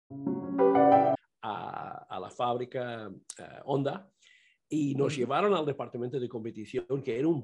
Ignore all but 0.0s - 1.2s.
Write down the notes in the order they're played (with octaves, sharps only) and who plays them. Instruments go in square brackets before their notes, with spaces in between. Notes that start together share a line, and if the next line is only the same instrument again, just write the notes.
[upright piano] C#3
F#3
C#4
C#4 G4 B4
C#3 D5 F#5
C#3 E5 G5